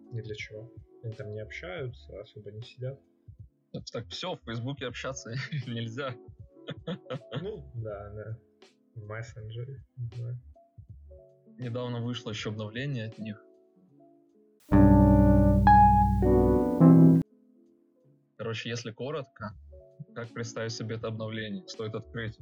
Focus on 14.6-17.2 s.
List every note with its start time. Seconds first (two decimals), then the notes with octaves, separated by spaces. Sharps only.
14.72 B1 G2 C#4 D4
15.67 G#5
16.22 F2 B3 D4 F#4
16.80 A1 G2 B2 E3 C4 E4